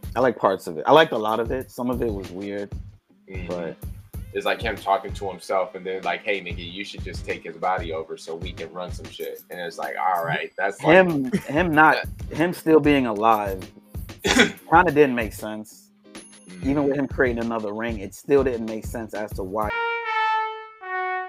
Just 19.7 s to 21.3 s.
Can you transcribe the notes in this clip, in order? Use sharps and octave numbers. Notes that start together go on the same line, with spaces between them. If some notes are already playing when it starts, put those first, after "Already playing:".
Already playing: A#4
A4
F#4